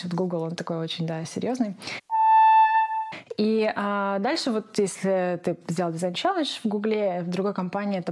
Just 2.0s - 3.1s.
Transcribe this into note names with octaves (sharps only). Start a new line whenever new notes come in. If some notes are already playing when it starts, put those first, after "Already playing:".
A5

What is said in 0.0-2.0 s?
Вот Google, он такой очень, да, серьезный.